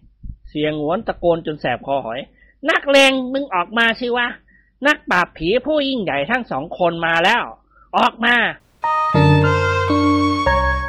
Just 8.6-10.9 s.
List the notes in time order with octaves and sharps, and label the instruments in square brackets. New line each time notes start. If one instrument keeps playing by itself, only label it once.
[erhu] D#5 [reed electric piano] A#5
[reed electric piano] F#2 A#4 [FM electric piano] D3 D4 [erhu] A5
[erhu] C5 [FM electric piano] F6
[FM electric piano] D4 [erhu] C#6
[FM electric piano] C2 G#6 [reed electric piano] C#5 A#5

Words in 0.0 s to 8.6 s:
เสียงหวนตะโกนจนแสบคอหอยนักเลงมึงออกมาสิวะนักปราบผีผู้ยิ่งใหญ่ทั้งสองคนมาแล้วออกมา